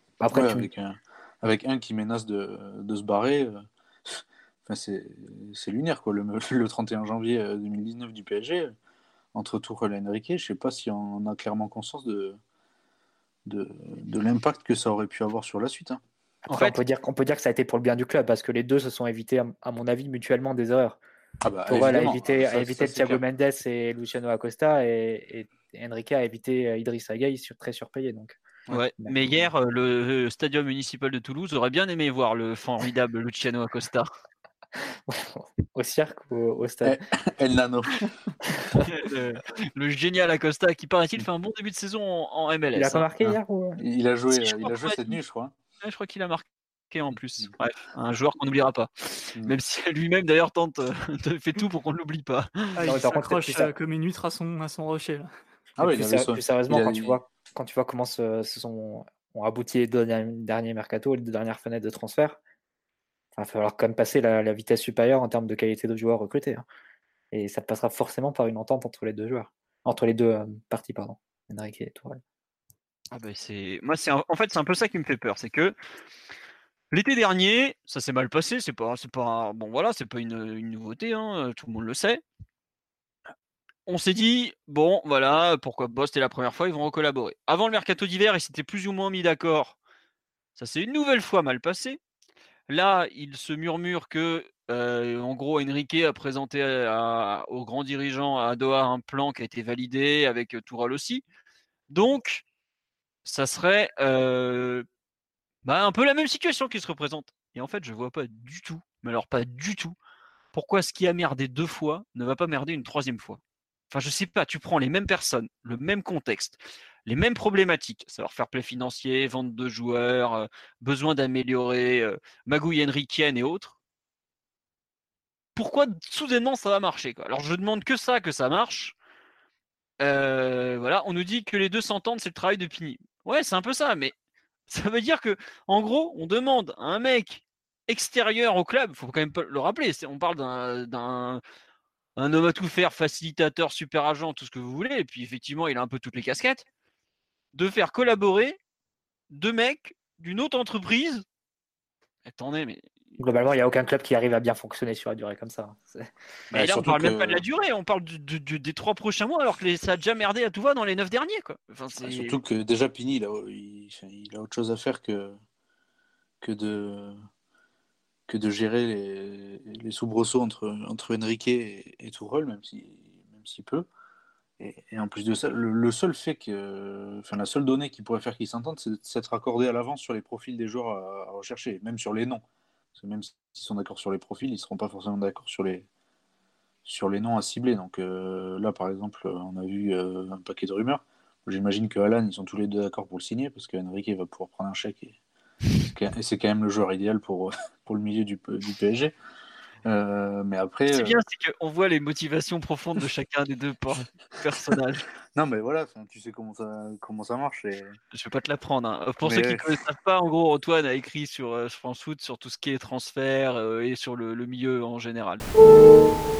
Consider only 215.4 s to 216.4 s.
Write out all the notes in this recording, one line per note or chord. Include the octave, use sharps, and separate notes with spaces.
D#2 D#3 G#3 A4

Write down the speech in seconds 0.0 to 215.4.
Après, avec, un, avec, un, qui menace de, de se barrer, euh, enfin, c'est lunaire. Quoi. Le, le 31 janvier 2019 euh, du PSG, entre Tourelle et Enrique, je sais pas si on a clairement conscience de, de, de l'impact que ça aurait pu avoir sur la suite. Hein. on, peut dire, qu'on peut dire que ça a été pour le bien du club parce que les deux se sont évités, à mon avis, mutuellement des erreurs. Ah bah, pour a évité, a évité Thiago Mendes et Luciano Acosta et, et Enrique a évité euh, Idriss sur, très surpayé. Donc. Ouais, mais hier, euh, le stadium municipal de Toulouse aurait bien aimé voir le formidable Luciano Acosta. au cirque ou au, stade El Nano. le, génial Acosta qui paraît-il fait un bon début de saison en, MLS. Il a pas hein. marqué hier ou... Il a joué, il a joué cette nuit, je crois. je crois qu'il a marqué en plus. Bref, un joueur qu'on n'oubliera pas. Mm. Même si lui-même d'ailleurs tente, de euh, fait tout pour qu'on ne l'oublie pas. Ah, il s'accroche euh, comme une huître à son, à son rocher. Là. Ah oui, plus, sérieusement, quand, tu vois, quand tu vois comment se, sont, ont abouti les deux derniers mercato, les deux dernières fenêtres de transfert, il va falloir quand même passer la, vitesse supérieure en termes de qualité de joueurs recrutés. Hein. Et ça passera forcément par une entente entre les deux joueurs, entre les deux euh, parties, pardon, Enrique et Tourelle. Ah bah c'est, moi c'est en fait c'est un peu ça qui me fait peur, c'est que l'été dernier, ça s'est mal passé, c'est pas, c'est pas, bon voilà, c'est pas une, nouveauté, hein, tout le monde le sait. On s'est dit, bon, voilà, pourquoi Boss c'était la première fois, ils vont recollaborer. Avant le mercato d'hiver, ils s'étaient plus ou moins mis d'accord. Ça s'est une nouvelle fois mal passé. Là, il se murmure que, euh, en gros, Enrique a présenté aux grands dirigeants à Doha un plan qui a été validé avec Toural aussi. Donc, ça serait euh, bah, un peu la même situation qui se représente. Et en fait, je vois pas du tout, mais alors pas du tout, pourquoi ce qui a merdé deux fois ne va pas merder une troisième fois. Enfin, je sais pas, tu prends les mêmes personnes, le même contexte, les mêmes problématiques, savoir faire play financier, vente de joueurs, euh, besoin d'améliorer, euh, magouille et autres. Pourquoi soudainement ça va marcher Alors je demande que ça, que ça marche. Euh, voilà, on nous dit que les deux s'entendent, c'est le travail de Pini. Ouais, c'est un peu ça, mais ça veut dire que, en gros, on demande à un mec extérieur au club, faut quand même le rappeler, on parle d'un un homme à tout faire, facilitateur, super agent, tout ce que vous voulez, et puis effectivement, il a un peu toutes les casquettes, de faire collaborer deux mecs d'une autre entreprise. Attendez, mais. Globalement, il n'y a aucun club qui arrive à bien fonctionner sur la durée comme ça. Mais là, on parle même pas de la durée, on parle des trois prochains mois, alors que ça a déjà merdé à tout va dans les neuf derniers. Quoi. Enfin, surtout que déjà, Pini, il a, il, a autre chose à faire que, que de que de gérer les, les soubresauts entre, entre Enrique et, et même s'il même si peut. Et, en plus de ça, le, seul fait que, enfin, la seule donnée qui pourrait faire qu'ils s'entendent, c'est s'être accordé à l'avance sur les profils des joueurs à, rechercher, même sur les noms. Parce que même s'ils sont d'accord sur les profils, ils ne seront pas forcément d'accord sur les, sur les noms à cibler. Donc euh, là, par exemple, on a vu euh, un paquet de rumeurs. J'imagine que Alan, ils sont tous les deux d'accord pour le signer, parce qu'Enrique va pouvoir prendre un chèque et c'est quand même le joueur idéal pour, pour le milieu du, du PSG. Euh, mais après. C'est bien, euh, c'est qu'on voit les motivations profondes de chacun des deux personnages. non, mais voilà, tu sais comment ça, comment ça marche. Et... Je vais pas te l'apprendre. Hein. Pour ceux qui ne connaissent pas, en gros, Antoine a écrit sur euh, France Foot sur tout ce qui est transfert et sur le, le, milieu en général.